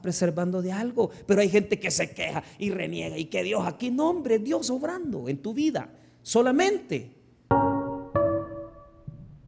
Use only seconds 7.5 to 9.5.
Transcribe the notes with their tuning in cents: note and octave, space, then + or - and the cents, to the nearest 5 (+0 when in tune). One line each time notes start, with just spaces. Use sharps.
C#4 +0 G4 +0 A#4 +0
E4 +0 D5 -35